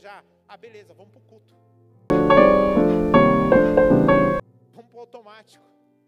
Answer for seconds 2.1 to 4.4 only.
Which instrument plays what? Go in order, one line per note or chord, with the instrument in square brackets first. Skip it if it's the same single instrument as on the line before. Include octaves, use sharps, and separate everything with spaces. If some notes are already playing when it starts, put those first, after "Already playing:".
Already playing: [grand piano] D3 F3 A3 D4 F#4 [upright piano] C#5
[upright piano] C#5
[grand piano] G3 C4 D#4 G#4 [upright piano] D5
[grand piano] F3 A3 D4
[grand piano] C3 D#3 G3 A#3 [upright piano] C#5
[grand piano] F3 A3 D4 [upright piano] C5
[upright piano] C5
[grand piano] C#3 E3 G3 B3 D4
[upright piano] C#5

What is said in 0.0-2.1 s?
Já. Ah, beleza, vamos para o culto.